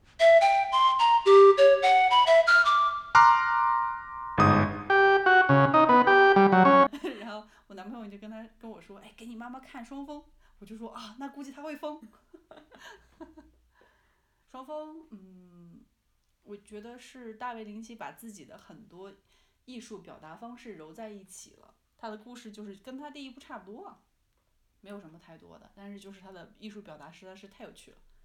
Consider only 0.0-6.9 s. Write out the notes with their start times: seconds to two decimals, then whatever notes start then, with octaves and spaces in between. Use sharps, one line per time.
0.20 E5
0.41 G5
0.72 C6
0.99 A#5
1.26 G4
1.58 C#5
1.83 F#5
2.11 B5
2.27 E5
2.47 F6
2.65 D6
3.15 A#5 C6 D6 F6 F#6
4.38 G1 G#2 D#6
4.90 G4
5.26 F#4
5.49 C#3
5.74 D#4
5.89 B3
6.07 G4
6.36 G3
6.52 F#3
6.65 C#4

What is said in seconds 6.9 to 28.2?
然后我男朋友就跟他跟我说，哎，给你妈妈看双峰，我就说啊，那估计他会疯。双方，嗯，我觉得是大卫林奇把自己的很多艺术表达方式揉在一起了，他的故事就是跟他第一部差不多，没有什么太多的，但是就是他的艺术表达实在是太有趣了。